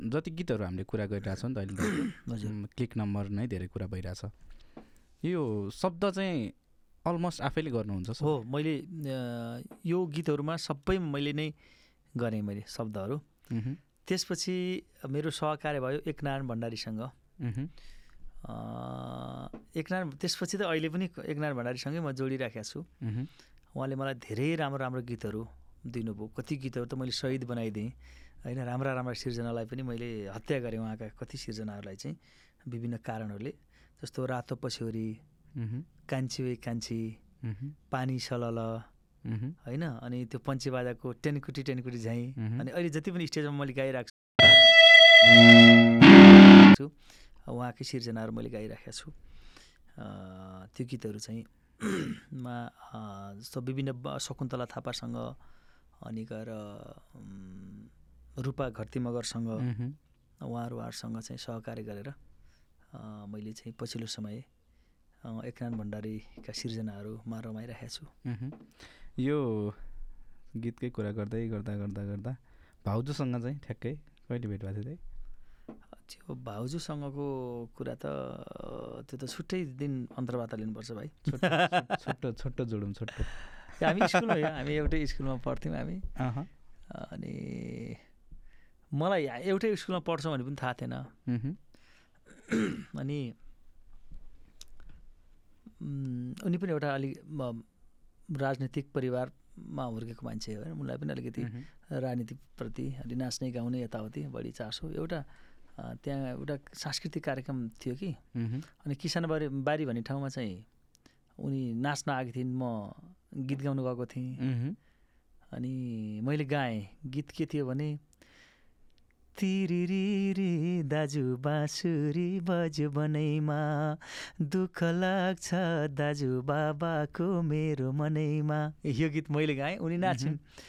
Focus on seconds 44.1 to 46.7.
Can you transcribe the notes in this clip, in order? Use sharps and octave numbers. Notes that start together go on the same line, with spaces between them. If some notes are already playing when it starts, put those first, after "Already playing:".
E5
A#2
G3 C#4 D#4 F4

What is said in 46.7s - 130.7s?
छु उहाँकै सिर्जनाहरू मैले गाइराखेको छु। त्यो गीतहरू चाहिँ मा जस्तो विभिन्न शकुन्तला थापासँग अनि गएर रूपा घरती मगरसँग उहाँहरू उहाँहरूसँग चाहिँ सहकार्य गरेर मैले चाहिँ पछिल्लो समय एकनारायण भण्डारीका सिर्जनाहरूमा रमाइरहेको छु। यो गीतकै कुरा गर्दै गर्दा गर्दा गर्दा भाउजूसँग चाहिँ ठ्याक्कै कहिले भेट भएको थियो त्यो भाउजूसँगको कुरा त त्यो त छुट्टै दिन अन्तर्वार्ता लिनुपर्छ भाइ। छोटो छोटो जोडौँ छोटो हामी स्कुलमा हामी एउटै स्कुलमा पढ्थ्यौँ हामी। अनि मलाई एउटै स्कुलमा पढ्छौँ भने पनि थाहा थिएन। अनि उनी पनि एउटा अलिक राजनीतिक परिवारमा हुर्केको मान्छे हो होइन। उनलाई पनि अलिकति राजनीतिप्रति अलि नाच्ने गाउने यताउति बढी चासो। एउटा त्यहाँ एउटा सांस्कृतिक कार्यक्रम थियो कि। अनि किसानबारी बारी भन्ने ठाउँमा चाहिँ उनी नाच्न आएकी थिइन् म गीत गाउनु गएको थिएँ। अनि मैले गाएँ गीत के थियो भने तिरिरी दाजु बाँसुरी बज्यो बनैमा दुःख लाग्छ दाजु बाबाको मेरो मनैमा। यो गीत मैले गाएँ उनी नाच्छिन्